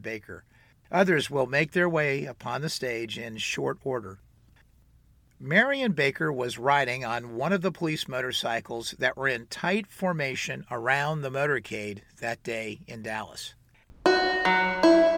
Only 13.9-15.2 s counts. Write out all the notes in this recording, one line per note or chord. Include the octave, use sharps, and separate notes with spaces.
F#4
F#3
E4